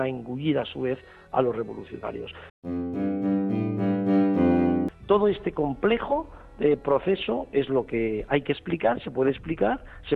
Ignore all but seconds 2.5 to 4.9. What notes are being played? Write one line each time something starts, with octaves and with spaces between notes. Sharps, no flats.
F2
G2
G2
A2
G2
G2
F2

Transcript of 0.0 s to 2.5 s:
a engullir a su vez a los revolucionarios.